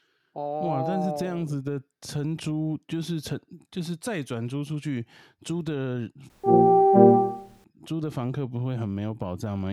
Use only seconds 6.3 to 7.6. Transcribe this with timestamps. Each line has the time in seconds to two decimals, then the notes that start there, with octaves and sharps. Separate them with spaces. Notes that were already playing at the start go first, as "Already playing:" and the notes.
6.45 A#2 F3 G4
6.93 A#2 G3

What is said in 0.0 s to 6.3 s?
哦哇！但是这样子的承租，就是承，就是再转租出去，租的